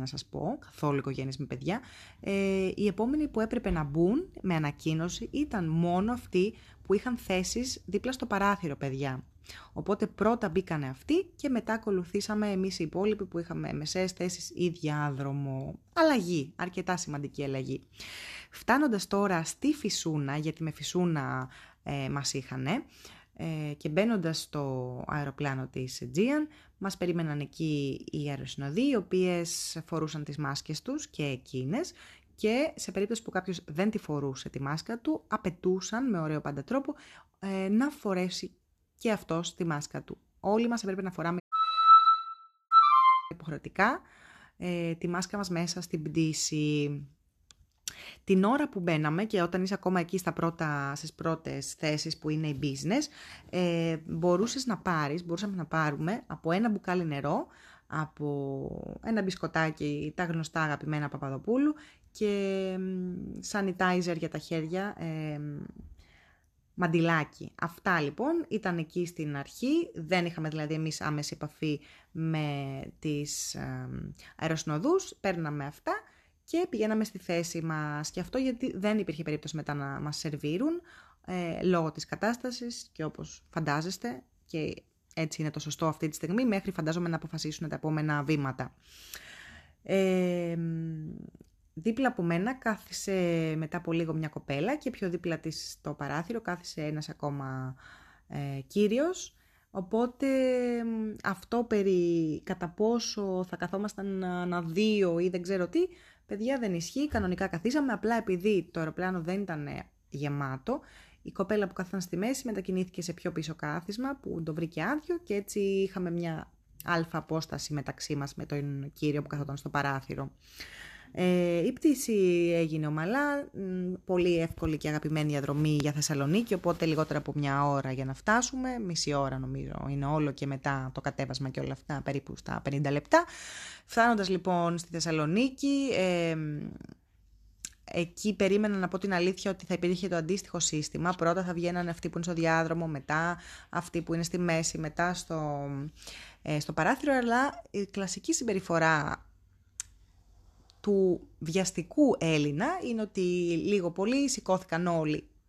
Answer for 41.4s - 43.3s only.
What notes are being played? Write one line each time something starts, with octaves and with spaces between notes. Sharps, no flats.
E6
E6
D6
C6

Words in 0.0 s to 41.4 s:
να σας πω, καθόλου οικογένειες με παιδιά, ε, οι επόμενοι που έπρεπε να μπουν με ανακοίνωση ήταν μόνο αυτοί που είχαν θέσεις δίπλα στο παράθυρο παιδιά. Οπότε πρώτα μπήκανε αυτοί και μετά ακολουθήσαμε εμείς οι υπόλοιποι που είχαμε μεσαίες θέσεις ή διάδρομο. Αλλαγή, αρκετά σημαντική αλλαγή. Φτάνοντας τώρα στη Φυσούνα, γιατί με Φυσούνα ε, μας είχανε, ε, και μπαίνοντας στο αεροπλάνο της Aegean, μας περίμεναν εκεί οι αεροσυνοδοί, οι οποίες φορούσαν τις μάσκες τους και εκείνες και σε περίπτωση που κάποιος δεν τη φορούσε τη μάσκα του, απαιτούσαν με ωραίο πάντα τρόπο ε, να φορέσει και αυτός τη μάσκα του. Όλοι μας έπρεπε να φοράμε